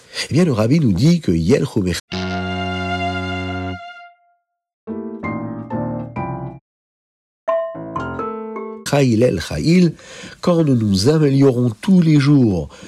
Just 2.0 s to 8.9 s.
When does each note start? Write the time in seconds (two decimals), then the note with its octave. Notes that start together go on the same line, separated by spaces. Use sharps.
2.13 F#2 F5
4.87 A3 A#3 E4 G4
5.23 A1 A#2 D#4 C6 C7
5.70 A#1 D#2 A#2 C4 C5 A5
6.16 C2 C#3 F3 G5 B5 D7
7.48 E5 C6
7.75 A1
7.96 F1 C6 F6
8.19 A3 A#4
8.56 G4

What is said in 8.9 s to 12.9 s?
El quand nous nous améliorons tous les jours